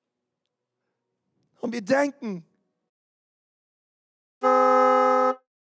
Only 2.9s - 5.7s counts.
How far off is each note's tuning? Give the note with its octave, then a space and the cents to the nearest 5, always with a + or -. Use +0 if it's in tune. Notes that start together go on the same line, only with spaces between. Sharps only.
C4 -35 G#4 +0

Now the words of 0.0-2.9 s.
Und wir denken,